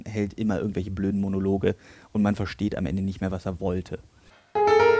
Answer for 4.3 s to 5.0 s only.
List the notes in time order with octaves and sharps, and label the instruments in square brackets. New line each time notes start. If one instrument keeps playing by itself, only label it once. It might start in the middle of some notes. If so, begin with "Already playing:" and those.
[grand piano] G#4
A4
A#4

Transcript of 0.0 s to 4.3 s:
hält immer irgendwelche blöden Monologe und man versteht am Ende nicht mehr, was er wollte.